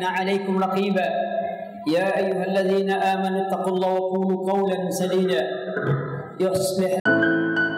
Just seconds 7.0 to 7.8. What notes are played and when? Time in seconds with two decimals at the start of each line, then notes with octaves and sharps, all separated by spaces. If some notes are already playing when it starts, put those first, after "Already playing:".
7.05 A2 E3 A3 C4 F#6
7.22 G6
7.56 F#6